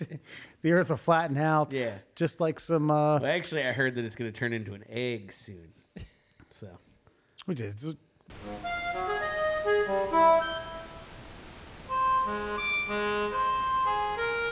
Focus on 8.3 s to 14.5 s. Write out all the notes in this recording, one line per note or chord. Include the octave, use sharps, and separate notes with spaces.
G#2
F5
F#3
G#4
D#5
G#4
G3
E4
G6
C5
G#3
D6
G#3
C5
G#4
A#4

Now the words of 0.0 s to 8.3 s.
the Earth will flatten out. Yeah. just like some. Uh, well, actually, I heard that it's going to turn into an egg soon. So Which is